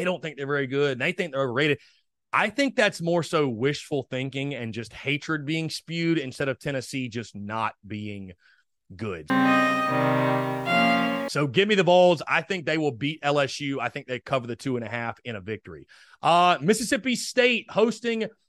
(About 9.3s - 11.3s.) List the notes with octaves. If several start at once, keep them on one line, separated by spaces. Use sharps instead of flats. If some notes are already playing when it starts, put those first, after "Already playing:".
Already playing: C#3 G3 C4
D#5
C3 D#3 G3
F3 A#3 C#4 F5